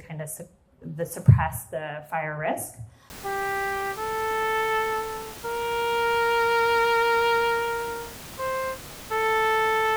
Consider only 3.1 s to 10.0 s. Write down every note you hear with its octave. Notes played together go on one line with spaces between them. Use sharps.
G4
A4
A#4
C5
A4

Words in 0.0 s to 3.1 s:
kind of su- the, suppress the fire risk.